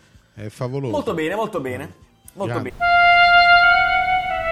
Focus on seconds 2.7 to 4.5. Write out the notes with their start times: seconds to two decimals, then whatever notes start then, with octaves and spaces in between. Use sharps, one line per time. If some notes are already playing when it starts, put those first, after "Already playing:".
2.80 F5
3.63 F#5
4.30 E5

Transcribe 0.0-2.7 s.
È favoloso. Molto bene, molto bene. Molto Grandi.